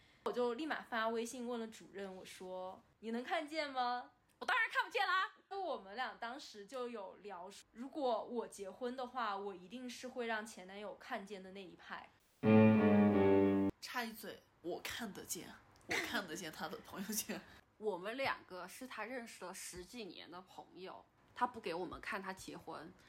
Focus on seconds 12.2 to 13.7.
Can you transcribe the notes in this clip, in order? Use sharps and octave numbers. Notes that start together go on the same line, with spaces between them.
A2
G#2
G2